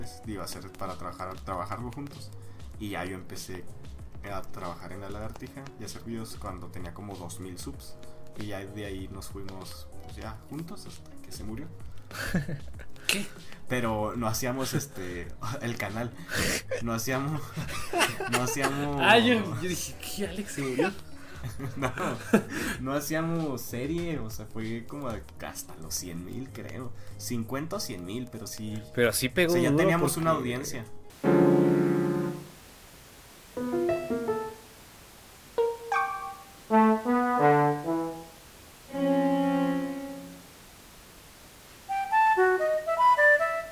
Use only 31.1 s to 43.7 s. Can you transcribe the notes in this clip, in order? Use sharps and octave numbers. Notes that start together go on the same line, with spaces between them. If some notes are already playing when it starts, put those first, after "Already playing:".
D3 F3 F#3 G#3 C#4
B3
F4
E5
A#3
A4
A#4
G5 C#6 D6
A3
B3
D3
E3
F3 C4 C#4
G5
A5
F#4
D#5
E5
B5
D5
E5